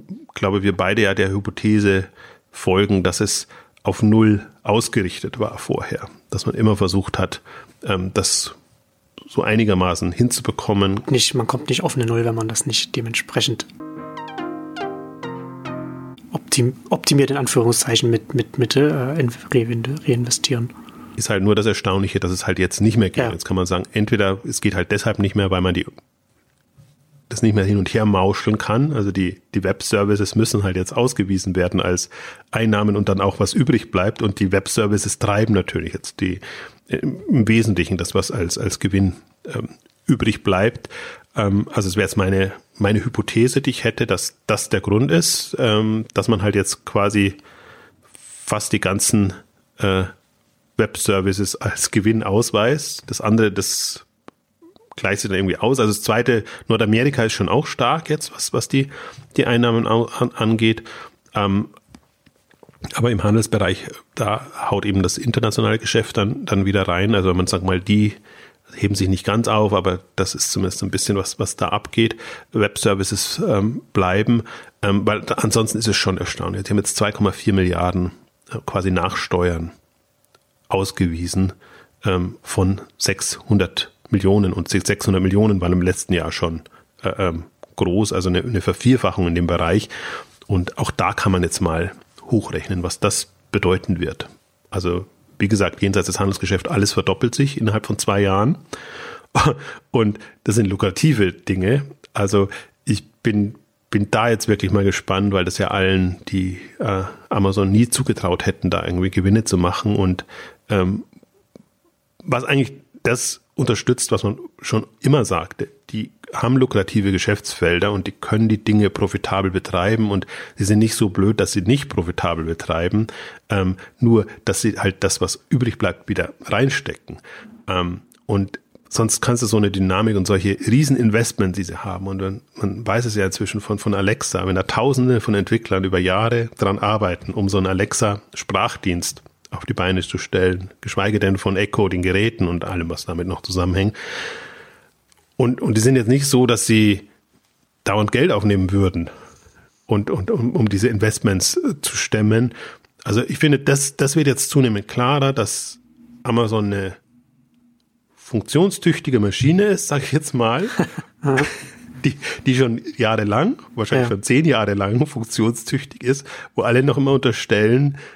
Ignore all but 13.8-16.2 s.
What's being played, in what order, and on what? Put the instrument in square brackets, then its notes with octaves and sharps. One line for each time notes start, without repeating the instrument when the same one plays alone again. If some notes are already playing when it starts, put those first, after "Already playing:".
Already playing: [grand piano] D#3 C4 D#4
D#3 C4 D#4
[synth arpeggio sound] A#5
G5
[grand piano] D#3 C4 D#4 [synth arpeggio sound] F4 F5
[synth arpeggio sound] F5
[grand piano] D#3 C4 D#4 [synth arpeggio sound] G4 G5
[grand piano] C3 F3 C4 [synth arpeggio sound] A#4 A#5
[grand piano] C3 F3 C4 [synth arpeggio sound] D#4 D#5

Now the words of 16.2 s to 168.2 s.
optim, optimiert in Anführungszeichen mit, mit, mit äh, reinvestieren. Ist halt nur das Erstaunliche, dass es halt jetzt nicht mehr geht. Ja. Jetzt kann man sagen, entweder es geht halt deshalb nicht mehr, weil man die das nicht mehr hin und her mauscheln kann. Also die, die Web-Services müssen halt jetzt ausgewiesen werden als Einnahmen und dann auch was übrig bleibt. Und die Web-Services treiben natürlich jetzt die im Wesentlichen das, was als, als Gewinn ähm, übrig bleibt. Ähm, also es wäre jetzt meine, meine Hypothese, die ich hätte, dass das der Grund ist, ähm, dass man halt jetzt quasi fast die ganzen äh, Web-Services als Gewinn ausweist. Das andere, das gleicht sich dann irgendwie aus. Also das zweite, Nordamerika ist schon auch stark jetzt, was, was die, die Einnahmen an, angeht. Ähm, aber im Handelsbereich, da haut eben das internationale Geschäft dann, dann wieder rein. Also wenn man sagt mal, die heben sich nicht ganz auf, aber das ist zumindest ein bisschen was, was da abgeht. Webservices ähm, bleiben, ähm, weil ansonsten ist es schon erstaunlich. Die haben jetzt 2,4 Milliarden äh, quasi Nachsteuern ausgewiesen ähm, von 600 Millionen und 600 Millionen waren im letzten Jahr schon äh, ähm, groß, also eine, eine Vervierfachung in dem Bereich. Und auch da kann man jetzt mal hochrechnen, was das bedeuten wird. Also wie gesagt, jenseits des Handelsgeschäfts, alles verdoppelt sich innerhalb von zwei Jahren. Und das sind lukrative Dinge. Also ich bin, bin da jetzt wirklich mal gespannt, weil das ja allen, die äh, Amazon nie zugetraut hätten, da irgendwie Gewinne zu machen. Und ähm, was eigentlich das unterstützt, was man schon immer sagte. Die haben lukrative Geschäftsfelder und die können die Dinge profitabel betreiben und sie sind nicht so blöd, dass sie nicht profitabel betreiben, ähm, nur dass sie halt das, was übrig bleibt, wieder reinstecken. Ähm, und sonst kannst du so eine Dynamik und solche Rieseninvestments, die sie haben. Und man, man weiß es ja inzwischen von, von Alexa, wenn da Tausende von Entwicklern über Jahre dran arbeiten, um so einen Alexa-Sprachdienst auf die Beine zu stellen, geschweige denn von Echo, den Geräten und allem, was damit noch zusammenhängt. Und, und die sind jetzt nicht so, dass sie dauernd Geld aufnehmen würden und, und um, um diese Investments äh, zu stemmen. Also ich finde, das, das wird jetzt zunehmend klarer, dass Amazon eine funktionstüchtige Maschine ist, sage ich jetzt mal, die, die schon jahrelang, wahrscheinlich ja. schon zehn Jahre lang funktionstüchtig ist, wo alle noch immer unterstellen,